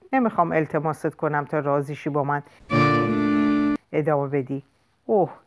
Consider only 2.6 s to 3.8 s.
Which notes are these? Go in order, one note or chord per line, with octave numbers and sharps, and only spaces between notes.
A#2 D3 D5
A3 D4